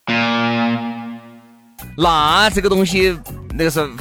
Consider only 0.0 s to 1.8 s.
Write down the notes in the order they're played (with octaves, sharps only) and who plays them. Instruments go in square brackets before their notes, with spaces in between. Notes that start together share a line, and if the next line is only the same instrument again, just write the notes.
[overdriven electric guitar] A#2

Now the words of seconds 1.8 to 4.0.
那这个东西，那个是